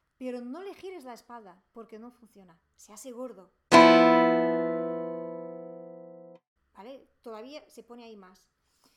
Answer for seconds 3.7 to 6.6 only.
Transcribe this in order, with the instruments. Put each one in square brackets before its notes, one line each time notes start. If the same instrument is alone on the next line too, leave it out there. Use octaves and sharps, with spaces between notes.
[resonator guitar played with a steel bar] F3 B3 E4